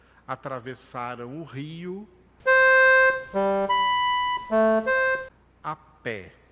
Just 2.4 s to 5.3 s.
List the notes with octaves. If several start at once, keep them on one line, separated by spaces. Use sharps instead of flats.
C5
G3
B5
A3
C5